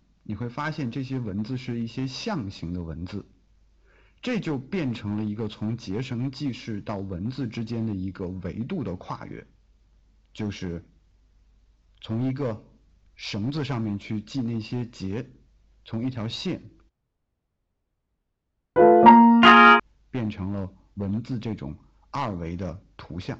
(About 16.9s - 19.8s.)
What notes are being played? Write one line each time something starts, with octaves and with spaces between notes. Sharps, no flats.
A3 F4 B4
A#3 A#5
F4 G#4 A#4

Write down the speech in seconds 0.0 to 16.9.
你会发现这些文字是一些象形的文字，这就变成了一个从结绳记事到文字之间的一个维度的跨越，就是从一个绳子上面去系那些结，从一条线。